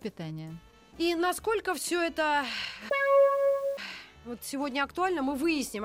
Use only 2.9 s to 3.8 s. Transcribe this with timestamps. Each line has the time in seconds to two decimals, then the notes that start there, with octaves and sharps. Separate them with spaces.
2.91 C#5